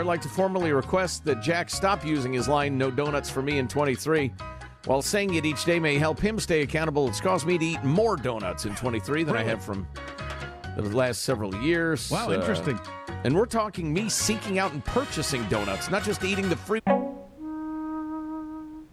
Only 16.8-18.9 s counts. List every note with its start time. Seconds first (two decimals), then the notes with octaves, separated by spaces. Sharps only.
16.87 G3 B3 C#4
17.37 D#4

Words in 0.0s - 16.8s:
I'd like to formally request that Jack stop using his line "No donuts for me" in 23. While saying it each day may help him stay accountable, it's caused me to eat more donuts in 23 than I have from the last several years. Wow, interesting. Uh, and we're talking me seeking out and purchasing donuts, not just eating the free